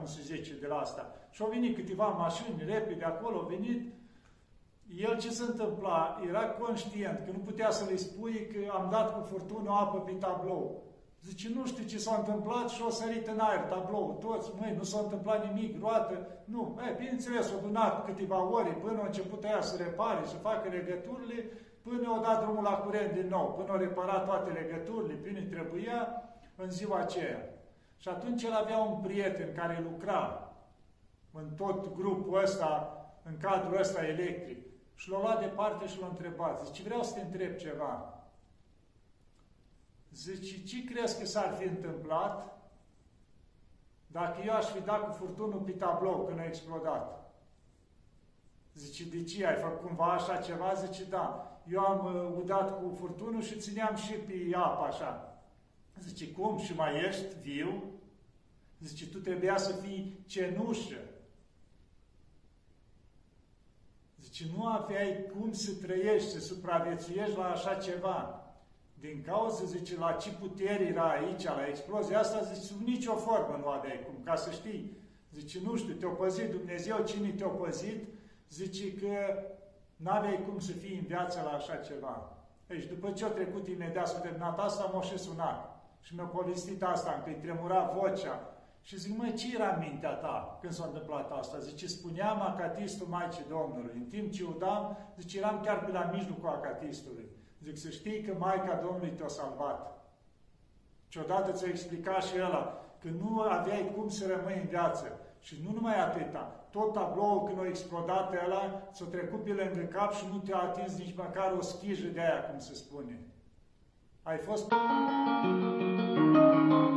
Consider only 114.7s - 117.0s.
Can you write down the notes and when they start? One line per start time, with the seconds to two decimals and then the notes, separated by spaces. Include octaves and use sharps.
114.72 A#3 A#4
114.90 C#4
115.08 C#4
115.26 A#3
115.44 F#3
115.62 A#3
115.80 F#3
115.98 A#3
116.16 D#3 C#5
116.34 C#4 D#5
116.52 D#3 C#5
116.70 C#4 C5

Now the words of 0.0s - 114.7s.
se zice, de la asta. Și au venit câteva mașini repede acolo, au venit. El ce se întâmpla? Era conștient că nu putea să le spui că am dat cu furtună apă pe tablou. Zice, nu știu ce s-a întâmplat și o sărit în aer tablou. Toți, măi, nu s-a întâmplat nimic, roată. Nu, e, bineînțeles, o dunat câteva ore până a început aia să repare, să facă legăturile, până au dat drumul la curent din nou, până au reparat toate legăturile, până trebuia în ziua aceea. Și atunci el avea un prieten care lucra în tot grupul ăsta, în cadrul ăsta electric. Și l-a luat departe și l-a întrebat. Zice, vreau să te întreb ceva. Zice, ce crezi că s-ar fi întâmplat dacă eu aș fi dat cu furtunul pe tablou când a explodat? Zice, de ce? Ai făcut cumva așa ceva? Zice, da. Eu am uh, udat cu furtunul și țineam și pe apă așa. Zice, cum? Și mai ești viu? Zice, tu trebuia să fii cenușă. Zice, nu aveai cum să trăiești, să supraviețuiești la așa ceva. Din cauza, zice, la ce putere era aici, la explozia asta, zice, sub nicio formă nu aveai cum, ca să știi. Zice, nu știu, te-a păzit Dumnezeu, cine te-a păzit? Zice că n-aveai cum să fii în viață la așa ceva. Deci, după ce a trecut imediat, s-a terminat asta, m-a și sunat. Și mi-a povestit asta, că îi tremura vocea. Și zic, măi, ce era mintea ta când s-a întâmplat asta? Zice, spuneam acatistul Maicii Domnului. În timp ce udam, zice, eram chiar pe la mijlocul acatistului. Zic, să știi că Maica Domnului te-a salvat. Și odată ți-a explicat și ăla că nu aveai cum să rămâi în viață. Și nu numai atâta, tot tabloul când a explodat ăla, s-a trecut pe lângă cap și nu te-a atins nici măcar o schijă de aia, cum se spune. Ai fost